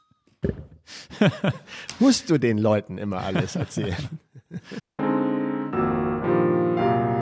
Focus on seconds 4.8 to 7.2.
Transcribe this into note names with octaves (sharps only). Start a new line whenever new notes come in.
D3 G#3 C4 C#4 D#4
G#1 F2 A#3 F#4 E6
G2 A#2 D#3 F3 G4
C2 F#2 A#2 G4 F5